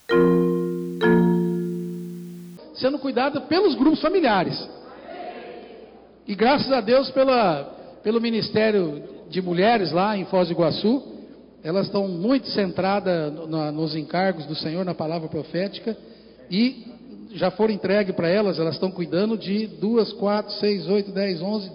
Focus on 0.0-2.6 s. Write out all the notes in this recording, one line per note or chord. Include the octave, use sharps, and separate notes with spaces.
F3 C4 F4 A#4
F3 A#3 F4 A4